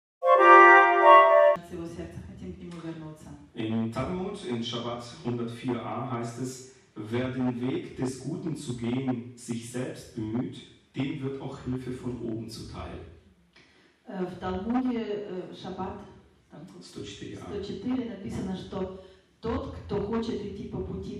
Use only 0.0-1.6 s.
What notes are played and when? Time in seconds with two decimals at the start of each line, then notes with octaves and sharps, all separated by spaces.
0.23 C5 D5 F5 C#6
0.37 F4 G4 A#5 D6
1.01 D5 E5 A#5 C#6
1.25 D5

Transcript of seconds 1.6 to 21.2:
от всего сердца хотим к Нему вернуться. Im Talmud, in Shabbat 104a heißt es, wer den Weg des Guten zu gehen sich selbst bemüht, dem wird auch Hilfe von oben zuteil. Э, В Талмуде э, Шаббат там, 104a. 104 написано, что тот, кто хочет идти по пути